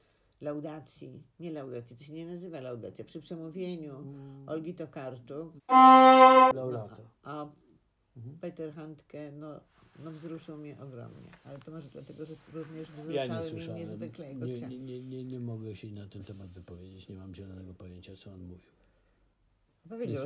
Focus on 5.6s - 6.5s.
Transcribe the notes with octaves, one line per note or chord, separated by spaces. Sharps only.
C4 C5